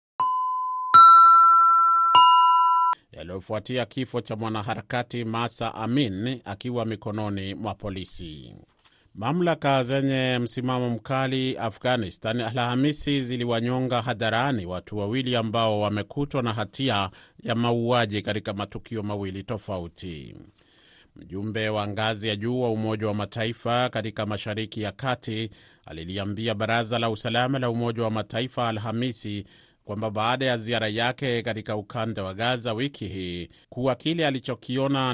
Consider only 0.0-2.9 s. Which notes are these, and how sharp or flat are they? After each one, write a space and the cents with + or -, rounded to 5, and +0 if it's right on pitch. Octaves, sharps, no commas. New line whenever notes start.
B5 +45
E6 +35
B5 +15